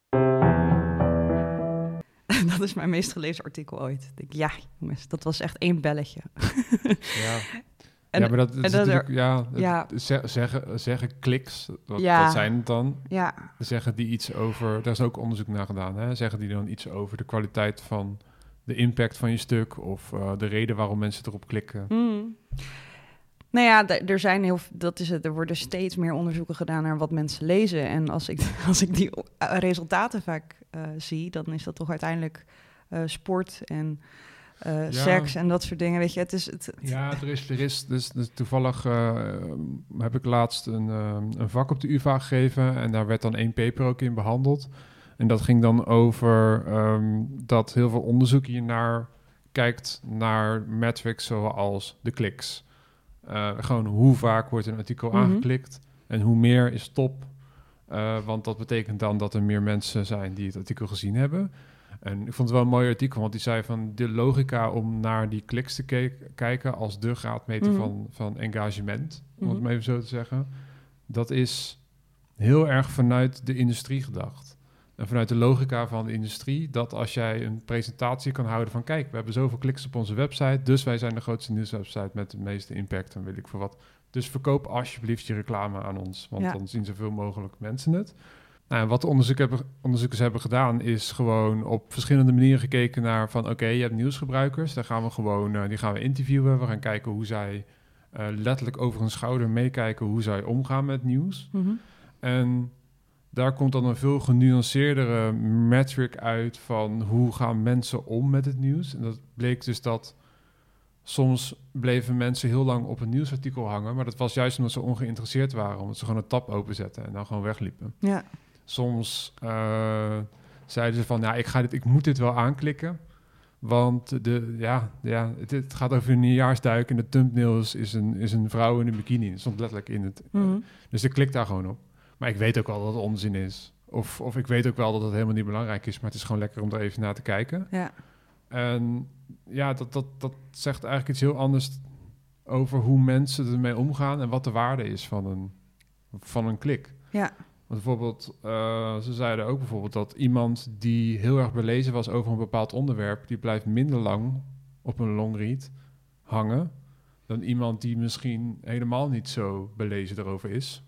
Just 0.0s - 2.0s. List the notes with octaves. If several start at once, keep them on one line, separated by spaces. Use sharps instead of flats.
C3
E2
E2
E2 D5
E3
E3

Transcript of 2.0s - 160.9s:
dat is mijn meest gelezen artikel ooit. Ik denk, ja, jongens, dat was echt één belletje. Ja, En- ja maar dat, is dat er- ja, zeggen, zeggen kliks, wat, Ja. zijn het dan? Ja, Zeggen die iets over, daar is ook onderzoek naar gedaan, hè? zeggen die dan iets over de kwaliteit van de impact van je stuk of eh, de reden waarom mensen erop klikken? Mm. Nou ja, er zijn heel, dat is het. Er worden steeds meer onderzoeken gedaan naar wat mensen lezen. En als ik, als ik die resultaten vaak eh, zie, dan is dat toch uiteindelijk eh, sport en Ja. seks en dat soort dingen. Weet je, het is het. het- Ja, er is, er is dus, dus toevallig eh, heb ik laatst een, eh, een vak op de UvA gegeven en daar werd dan één paper ook in behandeld. En dat ging dan over ehm, dat heel veel onderzoek hiernaar kijkt naar metrics zoals de kliks. Gewoon hoe vaak wordt een artikel Mhm. aangeklikt en hoe meer is top. Want dat betekent dan dat er meer mensen zijn die het artikel gezien hebben. En ik vond het wel een mooi artikel, want die zei van de logica om naar die kliks te ke- kijken als de graadmeter Mhm. van, van engagement, om het Mhm. maar even zo te zeggen, dat is heel erg vanuit de industrie gedacht. En vanuit de logica van de industrie, dat als jij een presentatie kan houden van kijk, we hebben zoveel kliks op onze website, dus wij zijn de grootste nieuwswebsite met de meeste impact en weet ik veel wat. Dus verkoop alsjeblieft je reclame aan ons, want Ja. dan zien zoveel mogelijk mensen het. Nou, wat de onderzoek hebben, onderzoekers hebben gedaan, is gewoon op verschillende manieren gekeken naar van oké, je hebt nieuwsgebruikers, daar gaan we gewoon, eh, die gaan we interviewen. We gaan kijken hoe zij eh, letterlijk over hun schouder meekijken hoe zij omgaan met nieuws. Mhm. En daar komt dan een veel genuanceerdere metric uit van hoe gaan mensen om met het nieuws. En dat bleek dus dat soms bleven mensen heel lang op een nieuwsartikel hangen, maar dat was juist omdat ze ongeïnteresseerd waren, omdat ze gewoon een tab openzetten en dan gewoon wegliepen. Ja, Soms eh, zeiden ze van, ja, ik, ga dit, ik moet dit wel aanklikken. Want de, ja, ja, het, het gaat over een nieuwjaarsduik en de thumbnail is, is, een, is een vrouw in een bikini. Dat stond letterlijk in het. eh, Mhm. dus ik klik daar gewoon op. Maar ik weet ook wel dat het onzin is. Of, of ik weet ook wel dat het helemaal niet belangrijk is, maar het is gewoon lekker om er even naar te kijken. ja. En ja, dat, dat, dat zegt eigenlijk iets heel anders over hoe mensen ermee omgaan en wat de waarde is van een, van een klik. Ja. Want bijvoorbeeld, eh, ze zeiden ook bijvoorbeeld dat iemand die heel erg belezen was over een bepaald onderwerp, die blijft minder lang op een longread hangen dan iemand die misschien helemaal niet zo belezen erover is.